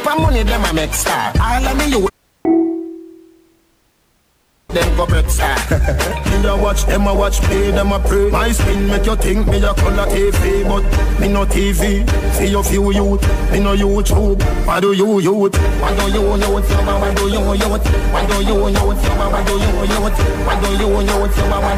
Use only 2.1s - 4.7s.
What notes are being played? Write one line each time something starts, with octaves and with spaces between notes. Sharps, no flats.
E4 F#4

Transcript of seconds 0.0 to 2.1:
of money, them a make star. All of me youth,